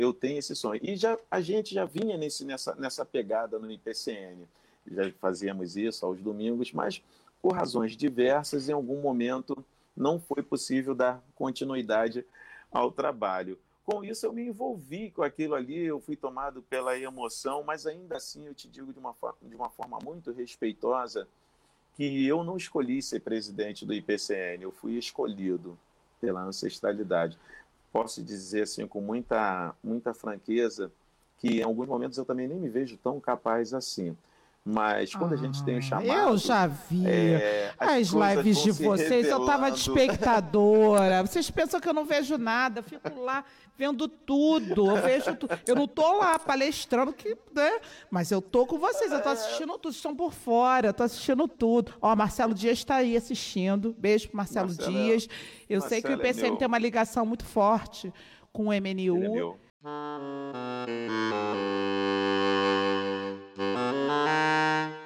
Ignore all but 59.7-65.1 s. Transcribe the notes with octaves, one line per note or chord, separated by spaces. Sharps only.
D3
C#3
B2
A#2
A2
G#2
G2
G2
B2
C#3
D3
D#3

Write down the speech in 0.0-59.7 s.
Eu tenho esse sonho. E já, a gente já vinha nesse, nessa, nessa pegada no IPCN. Já fazíamos isso aos domingos, mas por razões diversas, em algum momento não foi possível dar continuidade ao trabalho. Com isso, eu me envolvi com aquilo ali, eu fui tomado pela emoção, mas ainda assim eu te digo de uma, de uma forma muito respeitosa que eu não escolhi ser presidente do IPCN, eu fui escolhido pela ancestralidade. Posso dizer assim com muita, muita franqueza que em alguns momentos eu também nem me vejo tão capaz assim. Mas quando ah, a gente tem o ah, chamado. Eu já vi é, as, as lives de vocês, eu tava de espectadora. Vocês pensam que eu não vejo nada, eu fico lá vendo tudo. Eu vejo tudo. Eu não tô lá palestrando, que, né? Mas eu tô com vocês, eu tô assistindo tudo, vocês estão por fora, eu tô assistindo tudo. Ó, Marcelo Dias está aí assistindo. Beijo pro Marcelo, Marcelo é Dias. Eu Marcelo sei que o IPCM é tem uma ligação muito forte com o MNU.